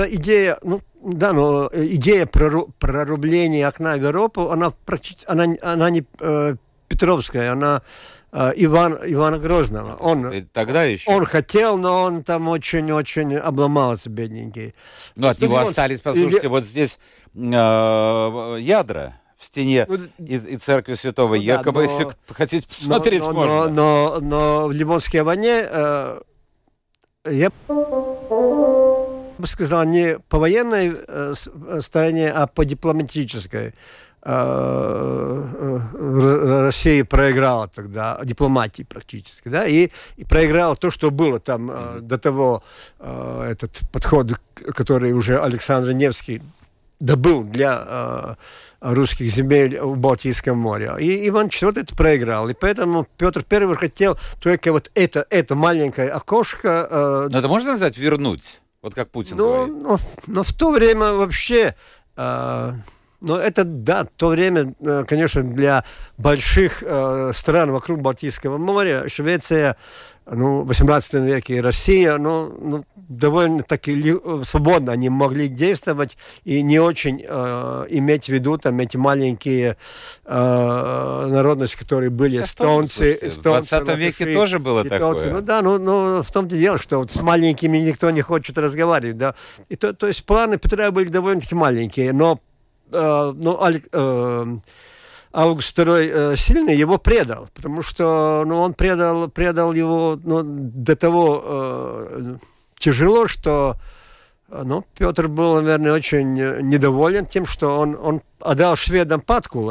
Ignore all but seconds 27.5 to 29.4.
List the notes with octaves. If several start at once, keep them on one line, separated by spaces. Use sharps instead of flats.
D4
C4
A3
B3
D4
C4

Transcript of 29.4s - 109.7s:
бы сказал, не по военной э, стороне, а по дипломатической. Э, э, Россия проиграла тогда дипломатии практически, да, и, и проиграла то, что было там mm-hmm. до того, этот подход, который уже Александр Невский добыл для русских земель в Балтийском море. И Иван IV это проиграл. И поэтому Петр I хотел только вот это, это маленькое окошко... Но это можно назвать вернуть? Вот как Путин ну, говорит. Но, но в то время вообще Но это, да, то время, э, конечно, для больших э, стран вокруг Балтийского моря, Швеция, ну, в 18 веке Россия, ну, ну довольно-таки свободно они могли действовать и не очень э, иметь в виду там эти маленькие э, народности, которые были Сейчас эстонцы, тоже, эстонцы. В 20 веке тоже было литовцы. такое. Ну да, ну, ну в том-то дело, что вот с маленькими никто не хочет разговаривать, да. И то, то есть планы Петра были довольно-таки маленькие, но, э, ну, э, Август II э, сильный его предал, потому что ну, он предал, предал его ну, до того э, тяжело, что ну, Петр был, наверное, очень недоволен тем, что он, он отдал шведам Паткула,